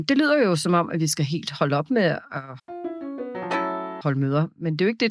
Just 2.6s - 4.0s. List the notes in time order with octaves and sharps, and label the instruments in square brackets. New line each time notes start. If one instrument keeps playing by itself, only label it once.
[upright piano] F4
E4
C#4
B3
F#3
F3
[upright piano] F#3 [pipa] A3 C#4 E4 A4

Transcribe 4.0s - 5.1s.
holde møder, men det er jo ikke det,